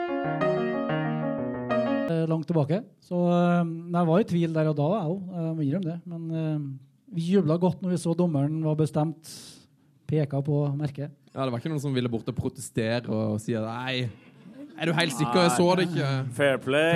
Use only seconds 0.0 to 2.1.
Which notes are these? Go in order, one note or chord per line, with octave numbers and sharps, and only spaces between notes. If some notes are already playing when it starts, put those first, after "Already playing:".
Already playing: F4
C#4
D#3
F#3 D#5
A#3
C#4
D#3
A#3
C#4
B2
B2
A#3 D#5
C#4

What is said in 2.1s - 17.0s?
langt tilbake. Så eh, jeg var i tvil der og da, jeg òg. Jeg må innrømme det. Men eh, vi jubla godt når vi så dommeren var bestemt, peka på merket. Ja, Det var ikke noen som ville bort og protestere og si at nei, er du helt sikker? Jeg så det ikke. Fair play.